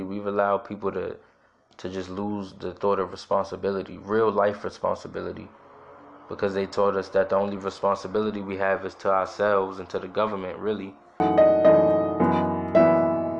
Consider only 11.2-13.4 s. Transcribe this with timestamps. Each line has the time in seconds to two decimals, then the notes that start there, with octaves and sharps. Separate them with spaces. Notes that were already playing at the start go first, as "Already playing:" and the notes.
Already playing: F#2 E3 A3 D#4 F#5
11.38 D#5
11.64 F#2 E3 A3 D#4 D#5
12.20 F#2 E3 B3
12.74 F#2 E3 B3 E5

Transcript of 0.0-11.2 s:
We've allowed people to to just lose the thought of responsibility, real life responsibility, because they taught us that the only responsibility we have is to ourselves and to the government, really.